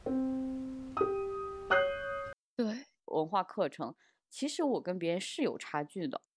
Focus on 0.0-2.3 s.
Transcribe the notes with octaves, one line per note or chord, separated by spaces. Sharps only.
C4
G4 D#6
C#5 D#6 F#6 G6 C7